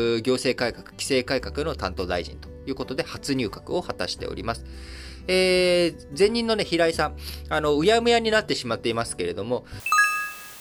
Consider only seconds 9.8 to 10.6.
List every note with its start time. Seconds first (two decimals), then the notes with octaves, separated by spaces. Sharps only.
9.86 E7
9.92 D#6
9.98 G#6
10.04 E7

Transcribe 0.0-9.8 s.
行政改革、規制改革の担当大臣ということで初入閣を果たしております。えー、前任のね、平井さん、あの、うやむやになってしまっていますけれども、